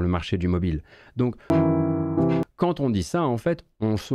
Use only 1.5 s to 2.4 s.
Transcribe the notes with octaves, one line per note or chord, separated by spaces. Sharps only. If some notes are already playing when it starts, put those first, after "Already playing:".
Already playing: F#2 D#3 E3 E4
C3 E3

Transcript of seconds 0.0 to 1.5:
le marché du mobile. Donc,